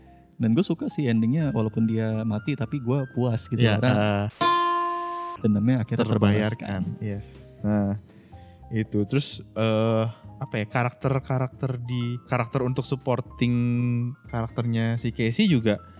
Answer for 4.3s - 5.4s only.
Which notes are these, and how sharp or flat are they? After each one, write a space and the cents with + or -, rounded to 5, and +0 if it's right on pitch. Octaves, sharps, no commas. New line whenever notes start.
F4 -10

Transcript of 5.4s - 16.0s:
dendamnya akhirnya terbayarkan. Yes. Nah, itu terus eh apa ya karakter-karakter di karakter untuk supporting karakternya si Casey juga